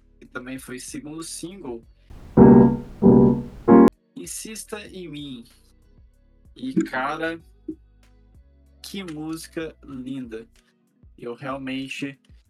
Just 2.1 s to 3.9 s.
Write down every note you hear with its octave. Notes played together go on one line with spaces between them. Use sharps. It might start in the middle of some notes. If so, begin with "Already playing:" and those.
C#2 B2 G3 A#3
C#2 B2 G3 A#3
G3 A#3 C#4 F4 A#4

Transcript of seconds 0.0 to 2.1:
que também foi segundo single,